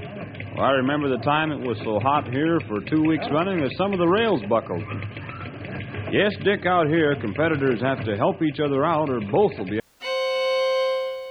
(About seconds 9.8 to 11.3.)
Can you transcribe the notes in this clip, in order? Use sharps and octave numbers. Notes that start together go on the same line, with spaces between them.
C5 F#5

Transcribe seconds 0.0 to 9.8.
Well, I remember the time it was so hot here for two weeks running that some of the rails buckled. Yes, Dick, out here, competitors have to help each other out, or both will be